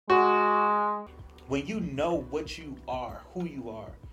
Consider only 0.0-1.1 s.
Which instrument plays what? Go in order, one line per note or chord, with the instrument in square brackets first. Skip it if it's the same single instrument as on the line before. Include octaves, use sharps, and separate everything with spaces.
[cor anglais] G#3 [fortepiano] F#4